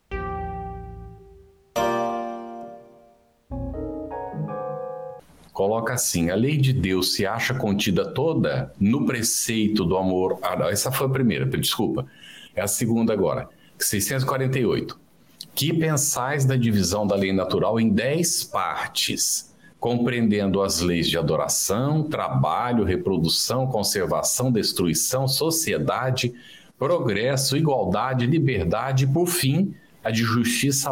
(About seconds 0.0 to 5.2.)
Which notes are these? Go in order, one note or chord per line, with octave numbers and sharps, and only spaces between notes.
A1 D#2 F3 G4
A#3 F4 G4 D5
G#1 D#2 A#2 C4 C#5 G#5
C#4 D#4 A4 A#4 D#5
B4 C#5 F#5 G#5 A#5
D3 D#3 G#3 G#4
B4 C5 F#5 G#5 D6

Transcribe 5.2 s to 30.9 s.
coloca assim: a lei de Deus se acha contida toda no preceito do amor. Ah, essa foi a primeira, desculpa. É a segunda agora. 648. Que pensais da divisão da lei natural em dez partes, compreendendo as leis de adoração, trabalho, reprodução, conservação, destruição, sociedade, progresso, igualdade, liberdade e, por fim, a de justiça,